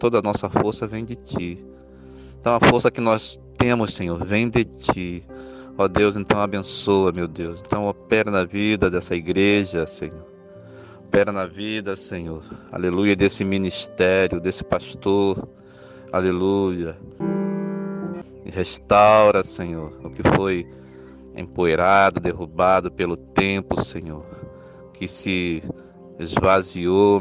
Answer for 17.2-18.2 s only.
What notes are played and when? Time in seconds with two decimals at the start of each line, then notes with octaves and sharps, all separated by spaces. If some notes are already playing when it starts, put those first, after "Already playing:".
Already playing: E3 F3 G3 A3
18.02 F3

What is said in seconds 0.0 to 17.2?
toda a nossa força vem de ti. Então a força que nós temos, Senhor, vem de ti. Ó Deus, então abençoa, meu Deus. Então opera na vida dessa igreja, Senhor. Opera na vida, Senhor. Aleluia, desse ministério, desse pastor. Aleluia.